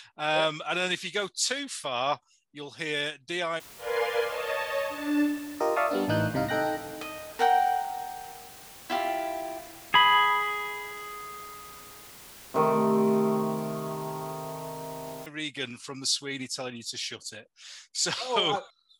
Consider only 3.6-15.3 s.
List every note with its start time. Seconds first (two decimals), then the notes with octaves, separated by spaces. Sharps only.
3.77 A#4 B4 D5 F5 G#5 C6
4.24 C#5 D#5 A5
4.89 D4 A5
5.60 F4 G4 A#4 D#5
5.76 D5 E5 F5 A5 C#6 D#6
5.91 G3 B3 D4
6.08 A1 A2 E3 D#4 F#6 G6
6.34 C#2 C3 D#4 F5
6.48 D#4 A4 G5 F#6 A#6
7.01 D#5
7.39 A#4 F#5 G5
8.90 E4 F4 G4
9.94 G#4 B5
12.54 C3 D#3 A3